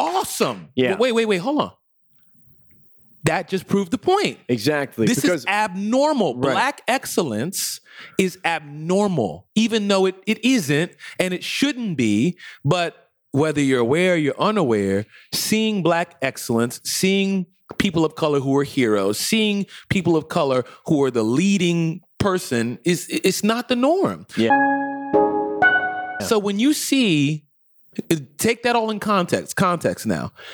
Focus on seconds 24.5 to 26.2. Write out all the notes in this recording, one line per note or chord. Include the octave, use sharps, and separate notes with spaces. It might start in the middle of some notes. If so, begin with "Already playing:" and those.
Already playing: C#4 G#5
D#4 G#4 C#5
F#5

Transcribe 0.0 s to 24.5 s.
awesome Yeah. wait wait wait hold on that just proved the point Exactly. this because is abnormal. Right. Black excellence is abnormal, even though it, it isn't and it shouldn't be. But whether you're aware or you're unaware, seeing black excellence, seeing people of color who are heroes, seeing people of color who are the leading person is it's not the norm. Yeah.